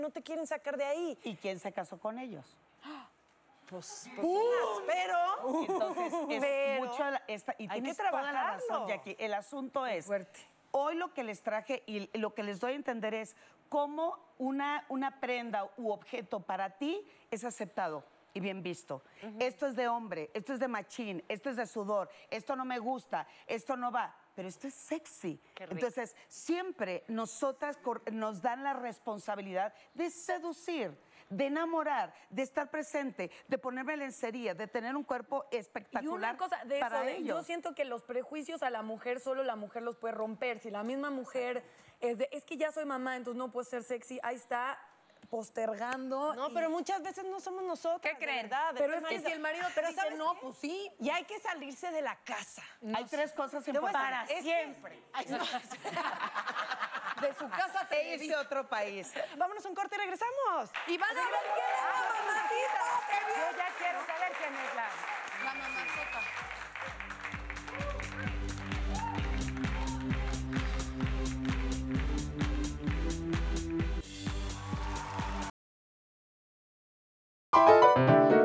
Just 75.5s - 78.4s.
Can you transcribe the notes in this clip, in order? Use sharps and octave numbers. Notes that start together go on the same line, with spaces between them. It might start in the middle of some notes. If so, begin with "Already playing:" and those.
E4 E5 G5 B5 C6 D6
F4 A4 D#5 G#5
B4 D5 F#5 B5
C3
D3 A3 D4 E4 G4
A3 A#3 D#4 F#4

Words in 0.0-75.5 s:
no te quieren sacar de ahí. ¿Y quién se casó con ellos? Pues, pues pero... Entonces, es Pero mucho la- esta, y hay tienes que toda la razón, trabajarlo. Jackie. El asunto es, Fuerte. Hoy lo que les traje y lo que les doy a entender es cómo una, una prenda u objeto para ti es aceptado. y bien visto. Esto es de hombre, esto es de machín, esto es de sudor, esto no me gusta, esto no va. Pero esto es sexy. Entonces, siempre nosotras nos dan la responsabilidad de seducir, de enamorar, de estar presente, de ponerme lencería, de tener un cuerpo Y espectacular una cosa de para eso, ¿eh? ellos. yo siento que los prejuicios a la mujer solo la mujer los puede romper. Si la misma mujer es de, es que ya soy mamá, entonces no puedo ser sexy, ahí está postergando. No, y- pero muchas veces no somos nosotros. ¿Qué creen? Verdad, Pero es que si el marido te Pero dice ¿sabes no, qué? pues sí. Y hay que salirse de la casa. Hay tres cosas importantes. es que- Ay, no. De su casa te E irse a otro país. Vámonos a un corte y regresamos. Y van a ver quién es la mamacita. Yo ya quiero saber quién es la.